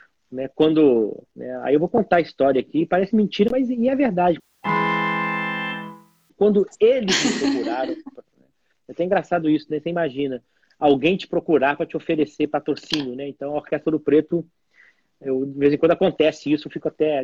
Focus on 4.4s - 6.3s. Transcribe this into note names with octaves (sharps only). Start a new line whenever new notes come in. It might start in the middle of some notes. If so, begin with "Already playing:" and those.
E3 G#3 C4 A5 B5 C6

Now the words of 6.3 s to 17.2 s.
Quando eles me procuraram, é até engraçado isso, né? Você imagina alguém te procurar para te oferecer patrocínio, né? Então a Orquestra do Preto, eu, de vez em quando acontece isso, eu fico até.